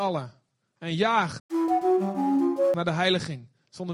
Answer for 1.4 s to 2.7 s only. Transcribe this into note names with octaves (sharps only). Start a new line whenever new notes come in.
E4
F#5
F#4
G3
C#4
F4
C#5